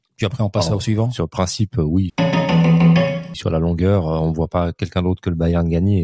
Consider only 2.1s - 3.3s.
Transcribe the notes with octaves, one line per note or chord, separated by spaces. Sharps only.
C#3 D4
C#3 D#4
E2 D4
E2
E2
C#3 C#4